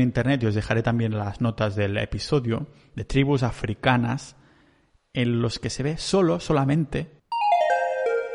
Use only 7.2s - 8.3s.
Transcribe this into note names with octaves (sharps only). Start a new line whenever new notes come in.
A#5
G#5
F5
D#5
C5
A#4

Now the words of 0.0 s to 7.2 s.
Internet y os dejaré también las notas del episodio de tribus africanas en los que se ve solo, solamente,